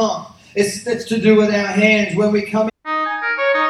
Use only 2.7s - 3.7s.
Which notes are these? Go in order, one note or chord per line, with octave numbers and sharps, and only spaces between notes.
D#4
G#5
A#4
C#5
D#4